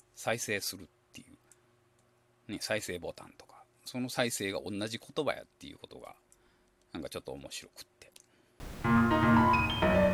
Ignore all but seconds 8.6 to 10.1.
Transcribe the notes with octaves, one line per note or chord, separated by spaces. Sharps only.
A#2
D#6
D#4
A#2
B5
D#7
G7
B1
D5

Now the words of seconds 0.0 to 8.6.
再生するっていう、ね、再生ボタンとかその再生が同じ言葉やっていうことがなんかちょっと面白くて。